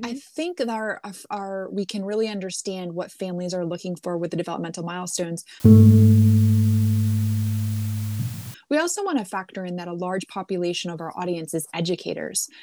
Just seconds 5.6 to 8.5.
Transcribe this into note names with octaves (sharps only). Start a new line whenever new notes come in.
G#2 A3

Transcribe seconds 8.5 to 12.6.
We also want to factor in that a large population of our audience is educators.